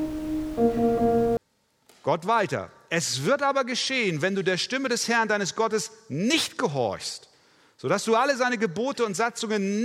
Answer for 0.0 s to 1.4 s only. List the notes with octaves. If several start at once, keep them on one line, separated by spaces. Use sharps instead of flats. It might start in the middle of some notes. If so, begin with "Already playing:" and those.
Already playing: D#4
A#3
A#3
A#3